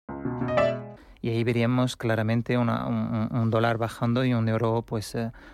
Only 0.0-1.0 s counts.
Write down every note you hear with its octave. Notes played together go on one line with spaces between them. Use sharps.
C#2
B2
B2
D#5
G#3 D5 E5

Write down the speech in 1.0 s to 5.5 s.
y ahí veríamos claramente un, dólar bajando y un euro pues eh,